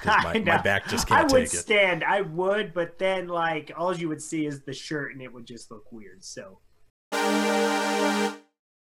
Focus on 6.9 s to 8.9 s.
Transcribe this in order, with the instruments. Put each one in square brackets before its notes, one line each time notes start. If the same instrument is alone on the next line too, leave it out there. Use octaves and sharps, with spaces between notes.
[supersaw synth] G#3 D4 A#4 G5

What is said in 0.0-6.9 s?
because my, my back just can't would take it. stand. I would, but then like all you would see is the shirt, and it would just look weird. So